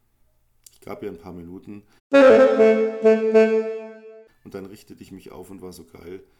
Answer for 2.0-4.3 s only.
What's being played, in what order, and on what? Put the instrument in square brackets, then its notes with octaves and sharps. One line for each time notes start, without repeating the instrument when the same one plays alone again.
[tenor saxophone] C#4
C4
A3
C4
A3
A3
A3